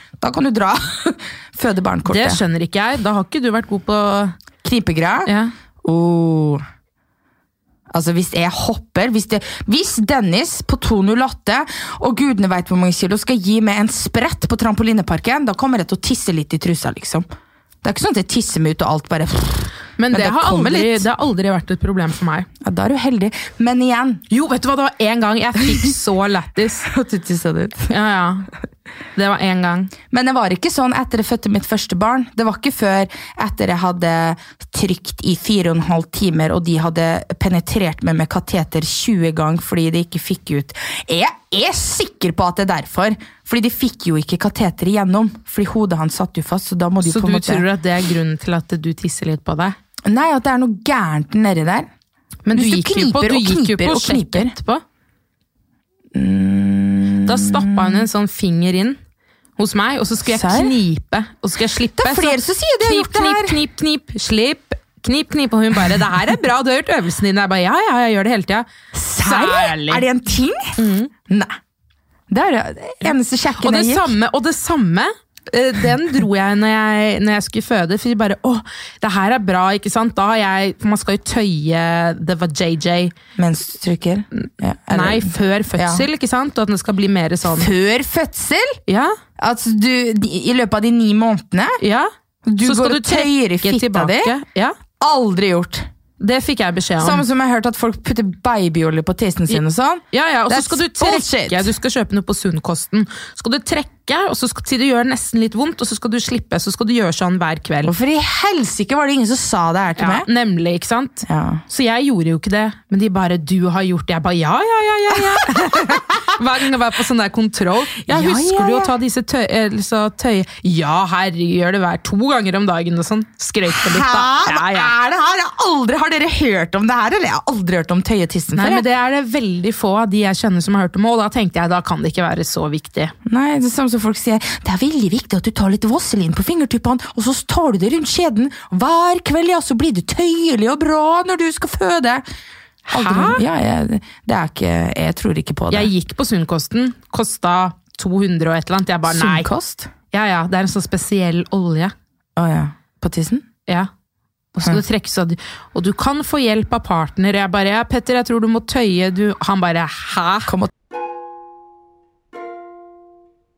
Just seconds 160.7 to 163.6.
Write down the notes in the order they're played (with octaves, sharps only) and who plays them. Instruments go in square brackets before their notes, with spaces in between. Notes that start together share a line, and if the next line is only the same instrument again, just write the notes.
[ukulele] F4 B4 G#5 A#5
F4 A#4 F5